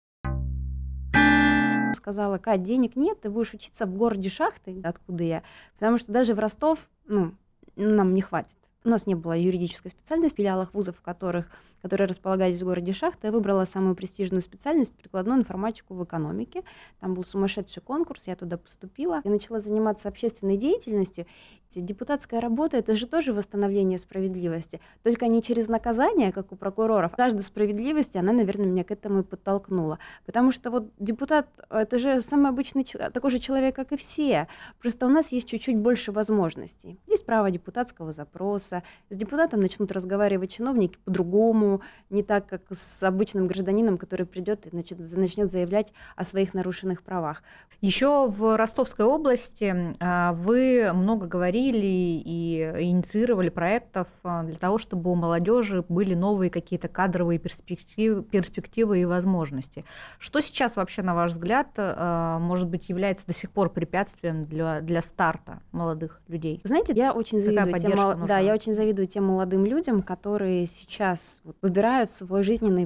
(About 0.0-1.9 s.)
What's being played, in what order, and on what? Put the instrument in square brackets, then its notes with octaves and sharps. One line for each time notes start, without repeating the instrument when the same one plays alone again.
[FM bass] C2
[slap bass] C3 A3 [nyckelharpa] D4 [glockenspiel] G#5 G6 B6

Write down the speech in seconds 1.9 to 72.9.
сказала, Кать, денег нет, ты будешь учиться в городе Шахты, откуда я, потому что даже в Ростов, ну, нам не хватит. У нас не было юридической специальности в филиалах вузов, в которых которые располагались в городе Шахта, я выбрала самую престижную специальность прикладную информатику в экономике. Там был сумасшедший конкурс, я туда поступила и начала заниматься общественной деятельностью. Депутатская работа– это же тоже восстановление справедливости, только не через наказание, как у прокуроров. Каждая справедливость, она, наверное, меня к этому и подтолкнула. Потому что вот депутат– это же самый обычный такой же человек, как и все. Просто у нас есть чуть-чуть больше возможностей. Есть право депутатского запроса, с депутатом начнут разговаривать чиновники по-другому, не так, как с обычным гражданином, который придет и значит, начнет заявлять о своих нарушенных правах. Еще в Ростовской области а, вы много говорили и инициировали проектов а, для того, чтобы у молодежи были новые какие-то кадровые перспективы, перспективы и возможности. Что сейчас вообще, на ваш взгляд, а, может быть, является до сих пор препятствием для, для старта молодых людей? Знаете, я очень завидую тем, да, я очень завидую тем молодым людям, которые сейчас вот, выбирают свой жизненный